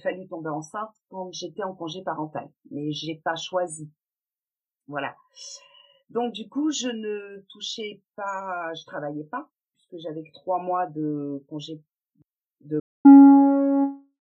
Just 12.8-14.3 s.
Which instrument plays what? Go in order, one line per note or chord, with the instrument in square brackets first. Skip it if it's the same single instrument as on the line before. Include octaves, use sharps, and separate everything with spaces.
[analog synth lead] C#4